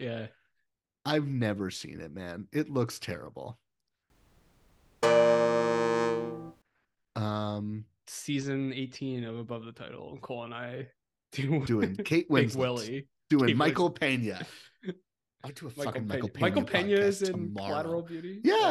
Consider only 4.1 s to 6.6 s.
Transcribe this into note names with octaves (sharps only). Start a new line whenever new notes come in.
A#2 E3 C4 D5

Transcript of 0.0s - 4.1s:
yeah I've never seen it, man. It looks terrible.